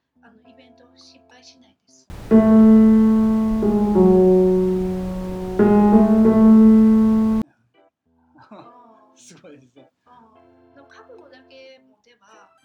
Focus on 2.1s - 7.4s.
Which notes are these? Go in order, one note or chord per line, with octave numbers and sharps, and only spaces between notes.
A3
G#3
F#3
G#3
A3
A3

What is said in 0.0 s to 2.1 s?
あのイベント失敗しないです。